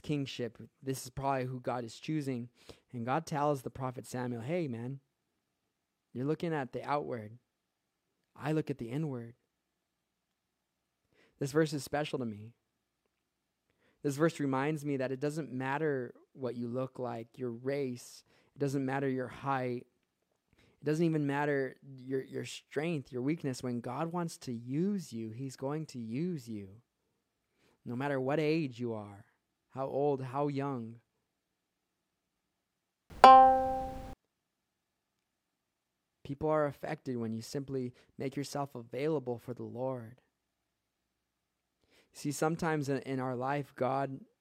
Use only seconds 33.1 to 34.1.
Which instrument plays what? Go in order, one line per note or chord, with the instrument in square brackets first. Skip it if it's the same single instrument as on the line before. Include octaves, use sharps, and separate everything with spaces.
[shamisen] C4